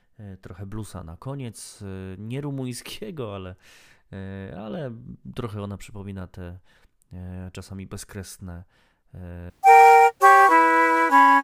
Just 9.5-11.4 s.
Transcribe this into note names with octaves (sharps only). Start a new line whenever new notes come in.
A#4 G5
G4 C#5 C#6
E4 B4
C#4 B5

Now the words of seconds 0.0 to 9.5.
Trochę bluesa na koniec, nie rumuńskiego, ale, ale trochę ona przypomina te czasami bezkresne E,